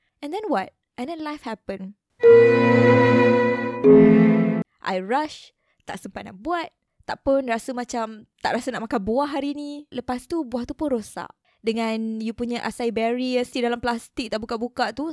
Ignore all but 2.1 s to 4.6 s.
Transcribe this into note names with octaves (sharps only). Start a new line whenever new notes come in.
A#2 C4 A#4 B4
E3 F3 A3 C4 G#4